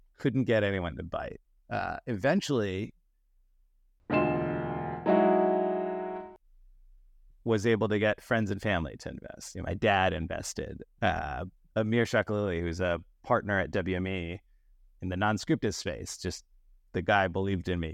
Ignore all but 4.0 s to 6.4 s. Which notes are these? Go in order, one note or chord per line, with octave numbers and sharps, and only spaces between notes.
E1 D2 F4 D#5 C6 E7
F#3 G#3 D#4 E4 F#4